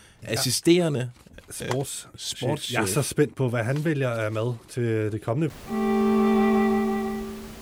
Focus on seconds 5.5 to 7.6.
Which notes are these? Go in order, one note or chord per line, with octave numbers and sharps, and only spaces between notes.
A3 G4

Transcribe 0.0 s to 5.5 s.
assisterende. sports, sports- Jeg er så spændt på, hvad han vælger af mad til det kommende